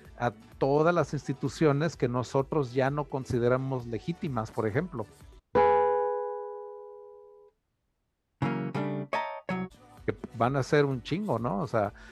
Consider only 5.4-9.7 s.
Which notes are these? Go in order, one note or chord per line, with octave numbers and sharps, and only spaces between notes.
G#4 B4
C#3 E3 F#3 A#3 C#4
C#3 G3 A3 C4 D4
C#5 D#5 E5 G5 A5 A#5
C2 F#3 C#5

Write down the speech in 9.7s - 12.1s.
que van a ser un chingo, ¿no? O sea,